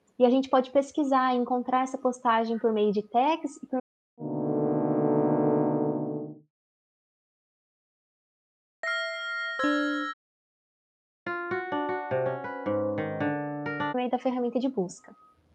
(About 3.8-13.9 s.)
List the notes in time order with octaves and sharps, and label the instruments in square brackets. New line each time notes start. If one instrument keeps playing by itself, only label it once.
[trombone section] B2 D3 D#3 A3 A#3
[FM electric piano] E5 C7 [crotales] F6 A#6
[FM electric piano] D4 C5 [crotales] E6 G#6
[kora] F4
F#4
D4
F#4
C3
C#4
B4
G#2
D#3
D3
A#4
D4